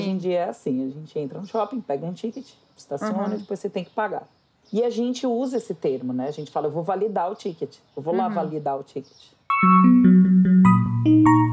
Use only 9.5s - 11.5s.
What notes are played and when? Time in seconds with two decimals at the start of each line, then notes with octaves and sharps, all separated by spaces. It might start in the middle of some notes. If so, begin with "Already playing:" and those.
Already playing: C#6 E6
9.63 F#3
9.84 B3
10.04 F#3
10.25 F#3
10.45 F#3
10.65 A#2 B5 D#6
10.86 A#2
11.06 D#4
11.25 A#2 A#5 C#6